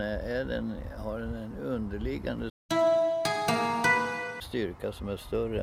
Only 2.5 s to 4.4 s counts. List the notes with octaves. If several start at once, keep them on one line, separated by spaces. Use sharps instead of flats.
E4
G#4
A#3
B4